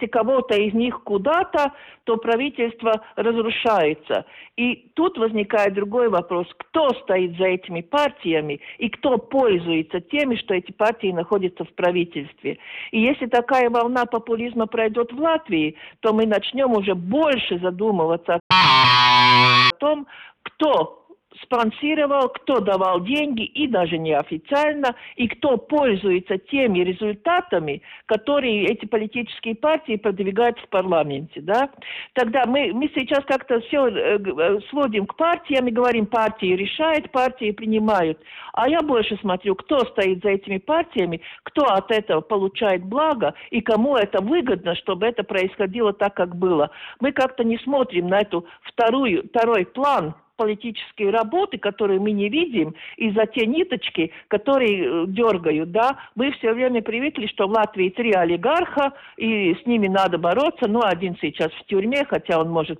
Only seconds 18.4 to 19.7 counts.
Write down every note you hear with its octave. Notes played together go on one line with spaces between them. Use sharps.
F#3
C3
B2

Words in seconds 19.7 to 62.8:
том, кто спонсировал, кто давал деньги, и даже неофициально, и кто пользуется теми результатами, которые эти политические партии продвигают в парламенте. Да? Тогда мы, мы сейчас как-то все э, э, сводим к партиям и говорим, партии решают, партии принимают. А я больше смотрю, кто стоит за этими партиями, кто от этого получает благо, и кому это выгодно, чтобы это происходило так, как было. Мы как-то не смотрим на эту вторую, второй план политической работы, которые мы не видим, и за те ниточки, которые э, дергают, да, мы все время привыкли, что в Латвии три олигарха, и с ними надо бороться, ну, один сейчас в тюрьме, хотя он может